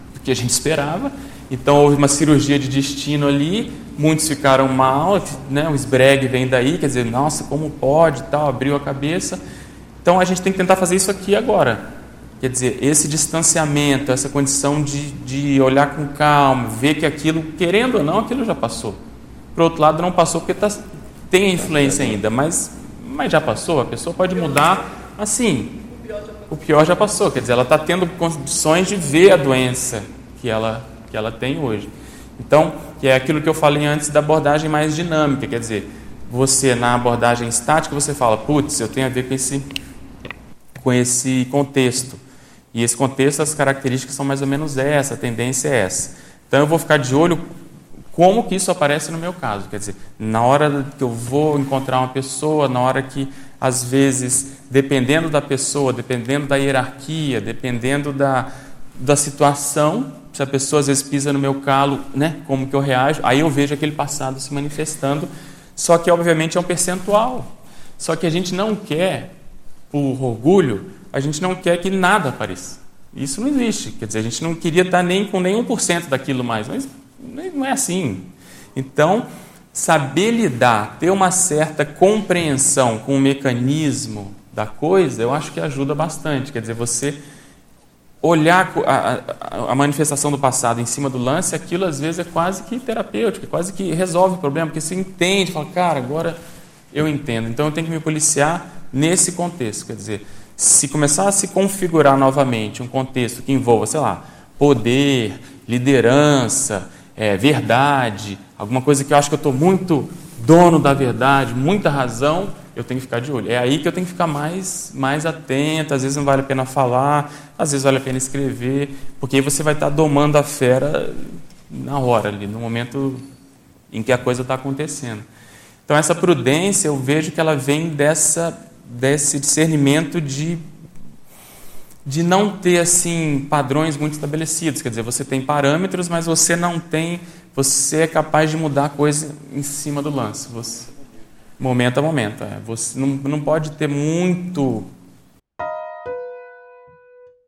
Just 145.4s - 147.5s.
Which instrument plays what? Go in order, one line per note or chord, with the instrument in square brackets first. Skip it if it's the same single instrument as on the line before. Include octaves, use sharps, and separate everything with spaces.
[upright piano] D#5 [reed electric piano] F5 A#5 B5
[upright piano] B4